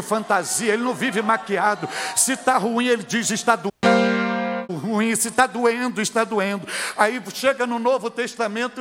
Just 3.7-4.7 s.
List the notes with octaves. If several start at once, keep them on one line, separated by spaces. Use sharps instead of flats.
G3 A#3 C5 F5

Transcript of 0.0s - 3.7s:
fantasia, ele não vive maquiado. Se está ruim, ele diz: Está do